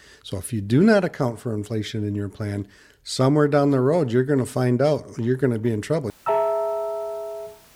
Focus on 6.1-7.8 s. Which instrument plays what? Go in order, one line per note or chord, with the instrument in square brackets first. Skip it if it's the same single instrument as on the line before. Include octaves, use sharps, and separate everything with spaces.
[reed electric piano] G#4 E5 A5 A#5 E6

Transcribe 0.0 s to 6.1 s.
So if you do not account for inflation in your plan, somewhere down the road you're going to find out you're going to be in trouble.